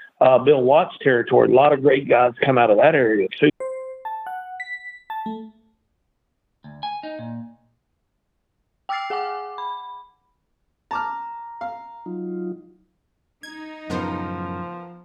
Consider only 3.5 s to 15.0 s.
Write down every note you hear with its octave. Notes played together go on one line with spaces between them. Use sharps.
C5
A5
F#5
B6
A5
A3
D2
G#5
D#4
A#2
G5 D6 E6 F6 A6 C7
G#4 F#5 G#5 D6
B5
A5 A#5 D6 F6
F5
F#3 D#4 F4
D#4 G#6
F#2 A2 C#3 F3 B3 A#4 C5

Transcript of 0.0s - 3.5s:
uh, Bill Watts territory, a lot of great guys come out of that area too,